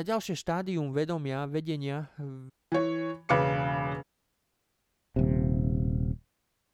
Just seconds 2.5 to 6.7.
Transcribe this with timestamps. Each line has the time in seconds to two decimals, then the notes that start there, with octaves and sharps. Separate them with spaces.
2.72 E3 C#5
3.29 E1 C#3 B4 D6 C#7
5.16 D#1 C3